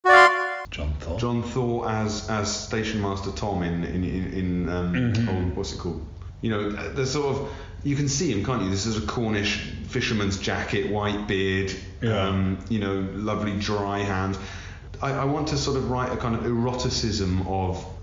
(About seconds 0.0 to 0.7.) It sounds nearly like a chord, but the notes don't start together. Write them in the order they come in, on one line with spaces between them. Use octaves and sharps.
F#4 D5 F5 C6